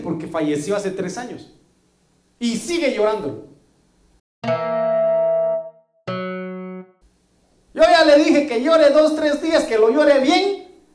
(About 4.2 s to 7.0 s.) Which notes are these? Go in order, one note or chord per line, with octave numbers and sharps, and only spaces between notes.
E3 A#3
F#3